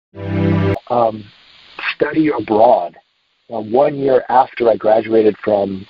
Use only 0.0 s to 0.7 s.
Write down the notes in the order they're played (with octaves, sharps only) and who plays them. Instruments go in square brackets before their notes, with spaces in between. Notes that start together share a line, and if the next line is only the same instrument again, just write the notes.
[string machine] G2 E3 G3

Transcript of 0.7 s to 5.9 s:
um, study abroad uh, one year after I graduated from